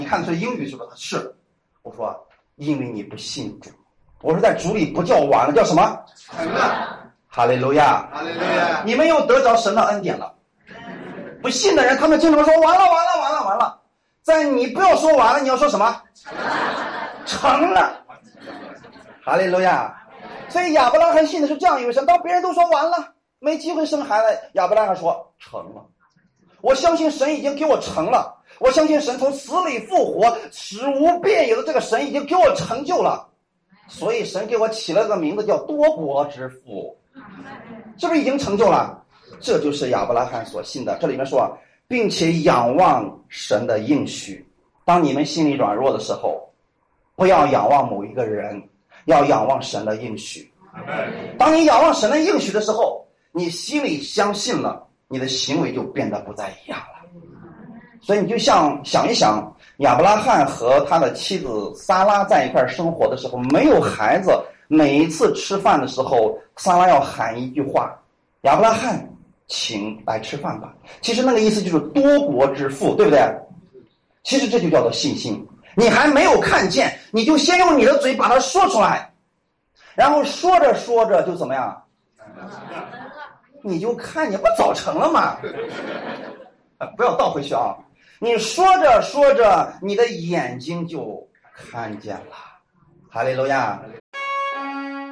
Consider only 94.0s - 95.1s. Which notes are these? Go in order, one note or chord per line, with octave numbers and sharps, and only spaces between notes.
C#5
C#4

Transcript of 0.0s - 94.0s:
你看的是英语是不是？是。我说因为你不信主。我说在主里不叫完了，叫什么？哈利路亚。哈利路亚，你们又得着神的恩典了。不信的人，他们经常说完了，完了，完了，完了。在你不要说完了，你要说什么？成了。哈利路亚。所以亚伯拉罕信的是这样一位神。当别人都说完了，没机会生孩子，亚伯拉罕说成了。我相信神已经给我成了。我相信神从死里复活、死无变有的这个神已经给我成就了。所以神给我起了个名字叫多国之父。是不是已经成就了？这就是亚伯拉罕所信的。这里面说，并且仰望神的应许。当你们心里软弱的时候，不要仰望某一个人，要仰望神的应许。当你仰望神的应许的时候，你心里相信了，你的行为就变得不再一样了。所以你就像想一想，亚伯拉罕和他的妻子撒拉在一块儿生活的时候，没有孩子。每一次吃饭的时候，撒拉要喊一句话：“亚伯拉罕，请来吃饭吧。”其实那个意思就是多国之父，对不对？其实这就叫做信心。你还没有看见，你就先用你的嘴把它说出来，然后说着说着就怎么样？你就看见不早成了吗？啊，不要倒回去啊！你说着说着，你的眼睛就看见了。哈利路亚！